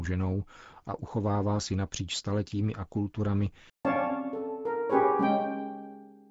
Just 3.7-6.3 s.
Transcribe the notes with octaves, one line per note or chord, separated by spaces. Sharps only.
C4 C#4 C#5 D5 F5 A5
A4
A#4
C#4 G4 G#4 B4 C#5
G#3 C#4 G5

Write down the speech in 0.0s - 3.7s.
ženou a uchovává si napříč staletími a kulturami